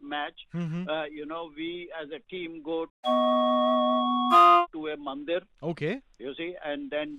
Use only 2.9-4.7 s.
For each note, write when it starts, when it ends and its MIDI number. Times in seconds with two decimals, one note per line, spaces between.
3.05 4.32 59
3.05 3.99 75
3.05 4.32 85
4.32 4.60 65
4.32 4.55 87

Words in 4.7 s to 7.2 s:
to a mandir. Okay. You see, and then